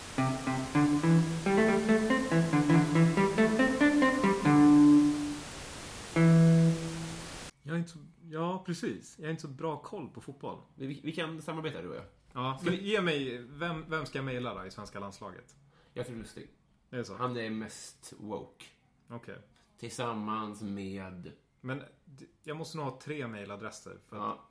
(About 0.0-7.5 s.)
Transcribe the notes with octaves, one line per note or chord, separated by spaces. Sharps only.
C3
C3
D3
E3
G3
A3
G3
A3
C4
E3
D3
E3
D3
E3
G3
A3
C4
D4
C4
G3
D3
E3